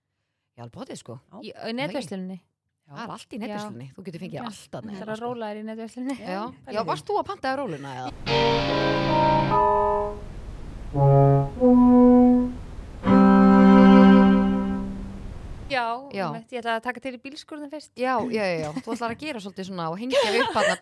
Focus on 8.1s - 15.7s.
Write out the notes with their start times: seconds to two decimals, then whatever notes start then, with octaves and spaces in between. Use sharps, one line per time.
8.27 C#3 G3 A#3
8.68 G#3 E4 C5
9.08 D#4
9.51 G#3 A5 B5 D#6
10.95 C#3
11.59 B3
13.03 G3 C4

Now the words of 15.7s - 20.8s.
já, Já. einmitt, ég ætla að taka til í bílskurðin fyrst. Já, já, já, já, þú ætlar að gera svolítið svona og hengja upp hann að